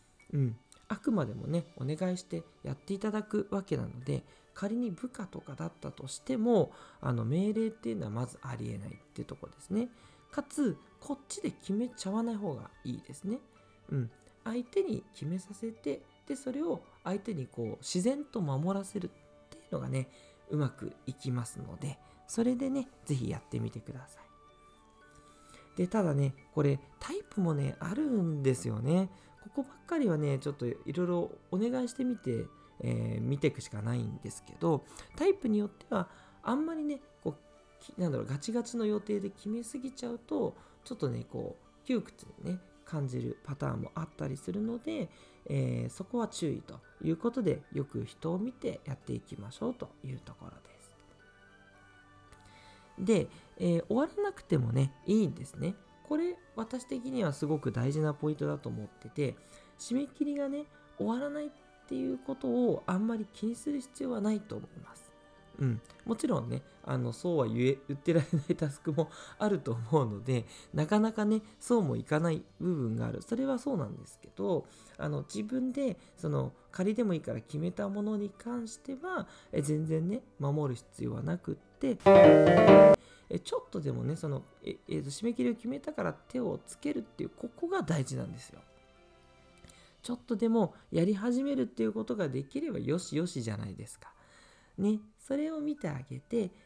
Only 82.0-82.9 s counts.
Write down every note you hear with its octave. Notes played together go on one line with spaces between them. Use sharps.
G3
F3
D#3
F3
A3
D#3 G3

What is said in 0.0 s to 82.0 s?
うん。あくまでもね、お願いしてやっていただくわけなので、仮に部下とかだったとしても、あの命令っていうのはまずありえないっていうとこですね。かつ、こっちで決めちゃわない方がいいですね。うん。相手に決めさせて、で、それを相手にこう自然と守らせるっていうのがね、うまくいきますので、それでね、是非やってみてください。で、ただね、これタイプもね、あるんですよね。ここばっかりはね、ちょっといろいろお願いしてみて、えー、見ていくしかないんですけど、タイプによっては、あんまりね、こう、なんだろう、ガチガチの予定で決めすぎちゃうと、ちょっとね、こう、窮屈にね、感じるパターンもあったりするので、えー、そこは注意ということでよく人を見てやっていきましょうというところです。で、えー、終わらなくてもねいいんですね。これ私的にはすごく大事なポイントだと思ってて締め切りがね終わらないっていうことをあんまり気にする必要はないと思います。うん、もちろんねあのそうは言え言ってられないタスクもあると思うのでなかなかねそうもいかない部分があるそれはそうなんですけどあの自分でその仮でもいいから決めたものに関してはえ全然ね守る必要はなくって